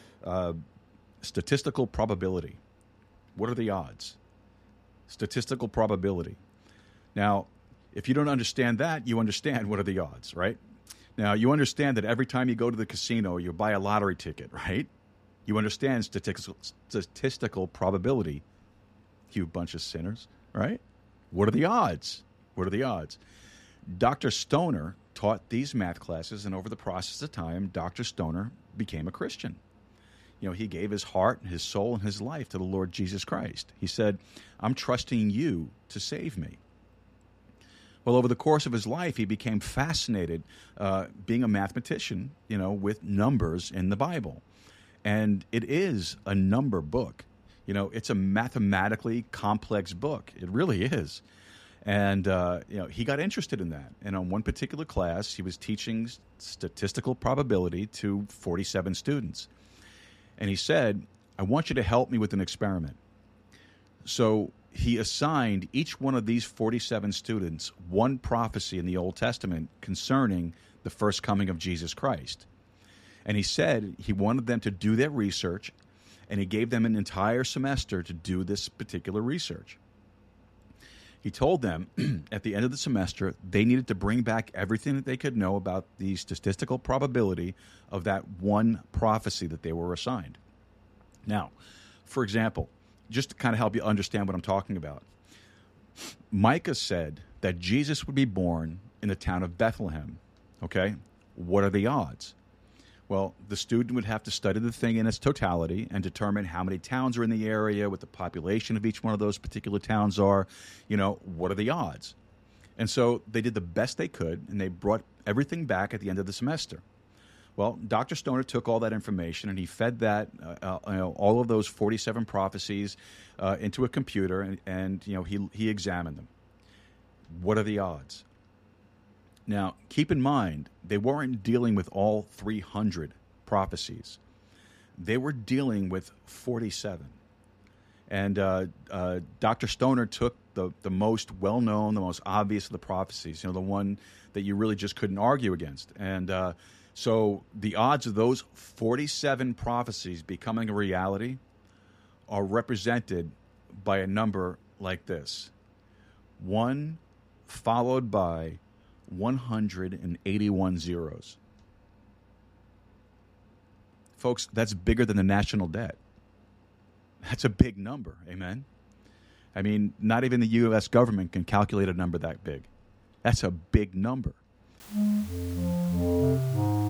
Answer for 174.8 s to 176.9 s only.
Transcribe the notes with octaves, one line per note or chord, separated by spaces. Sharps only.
G#3
F2
F3
F2
C3
G#2